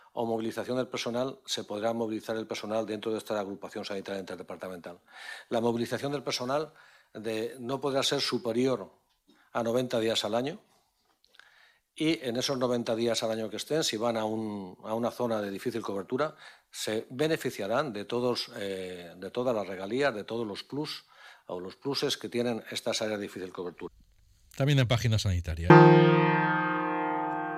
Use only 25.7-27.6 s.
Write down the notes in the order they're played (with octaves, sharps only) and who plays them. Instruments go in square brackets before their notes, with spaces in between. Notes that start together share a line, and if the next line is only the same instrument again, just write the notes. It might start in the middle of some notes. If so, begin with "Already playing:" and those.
Already playing: [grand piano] D#3 F3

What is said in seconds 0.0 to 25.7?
o movilización del personal, se podrá movilizar el personal dentro de esta agrupación sanitaria interdepartamental. La movilización del personal no podrá ser superior a 90 días al año, y en esos 90 días al año que estén, si van a, una zona de difícil cobertura, se beneficiarán de, todos, eh, de todas las regalías, de todos los plus o los pluses que tienen estas áreas de difícil cobertura. También en página sanitaria.